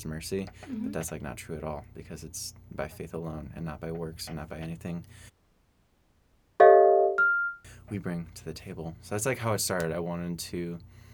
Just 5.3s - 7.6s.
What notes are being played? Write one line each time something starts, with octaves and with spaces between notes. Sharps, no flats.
G4 A4 C#5 D#5 F5
F6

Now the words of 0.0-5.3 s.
mercy. Mm-hmm. But that's like not true at all because it's by faith alone and not by works and not by anything